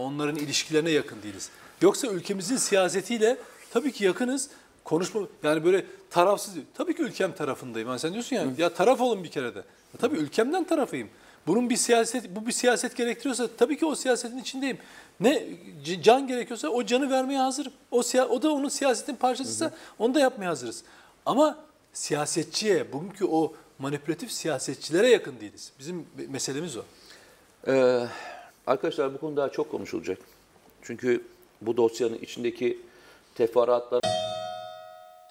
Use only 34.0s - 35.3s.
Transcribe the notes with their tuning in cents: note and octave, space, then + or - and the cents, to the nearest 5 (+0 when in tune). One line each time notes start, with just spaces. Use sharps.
D#5 +40 F#5 -40